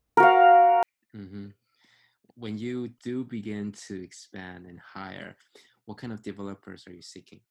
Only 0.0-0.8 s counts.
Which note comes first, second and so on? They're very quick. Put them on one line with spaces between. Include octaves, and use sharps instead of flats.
A#4 F#4 F5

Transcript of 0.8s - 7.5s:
hmm When you do begin to expand and hire, what kind of developers are you seeking?